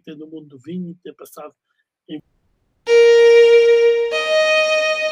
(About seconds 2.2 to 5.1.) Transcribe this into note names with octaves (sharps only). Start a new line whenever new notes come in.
A#4
D#5